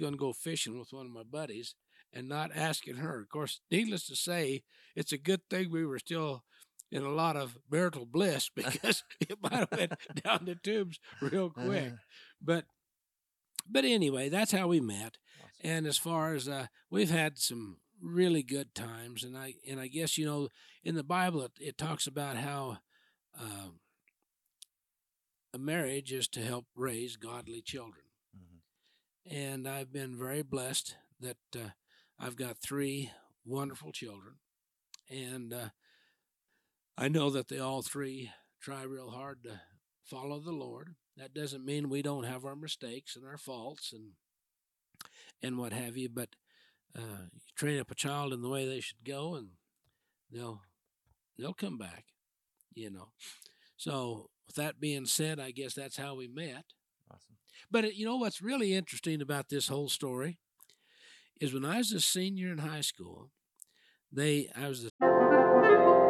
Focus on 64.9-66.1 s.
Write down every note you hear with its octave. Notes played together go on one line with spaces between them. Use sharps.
D2 C3 F3 C4
B3
D4
C4
B3
A4
C2 C3 F3 G#4
F4